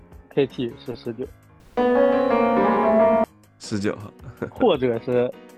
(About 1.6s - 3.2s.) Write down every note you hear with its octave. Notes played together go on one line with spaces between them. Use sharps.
B3
C#4
C4
A#3
G3
G#3
A3
A#3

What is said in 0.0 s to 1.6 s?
KT 是十九，